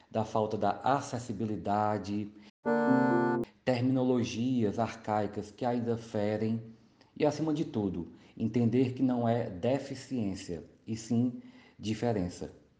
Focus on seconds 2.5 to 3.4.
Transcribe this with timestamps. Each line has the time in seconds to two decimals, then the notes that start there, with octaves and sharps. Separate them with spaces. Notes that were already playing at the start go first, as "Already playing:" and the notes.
2.65 D3 A#3 D4
2.87 C3
3.10 F4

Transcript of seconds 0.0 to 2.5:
da falta da acessibilidade,